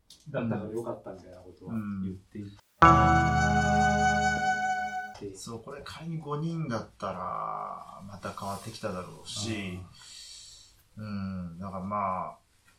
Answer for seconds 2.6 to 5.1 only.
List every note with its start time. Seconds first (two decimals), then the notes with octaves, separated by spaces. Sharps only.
2.82 D#2 B2 E3 G#3 C#5 F#5